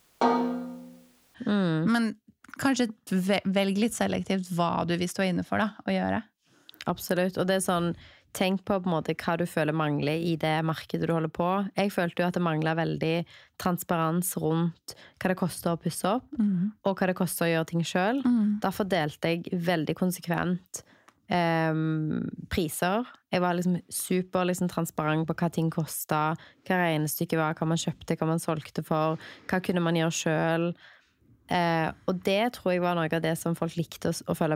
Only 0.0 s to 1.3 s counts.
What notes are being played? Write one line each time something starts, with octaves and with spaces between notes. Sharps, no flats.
F3 B3 A#4